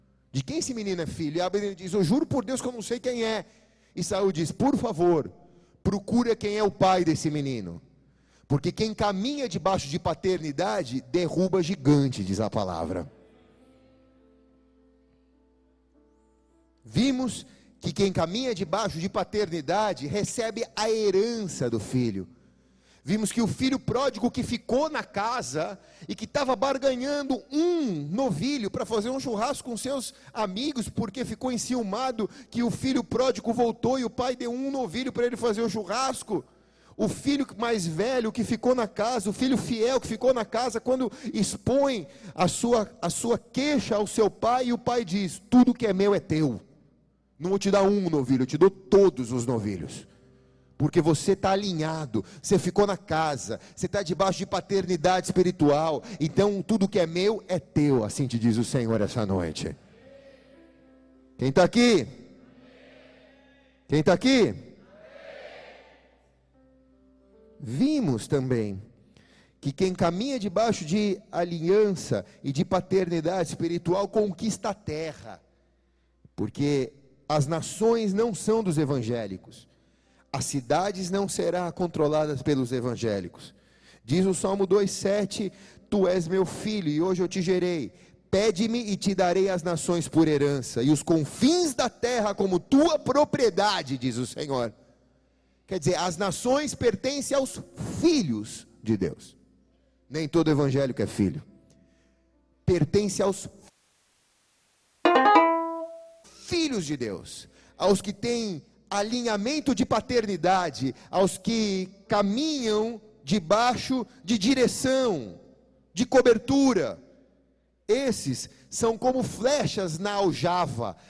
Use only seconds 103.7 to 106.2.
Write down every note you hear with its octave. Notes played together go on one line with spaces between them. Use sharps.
F4
C4
G#4
E4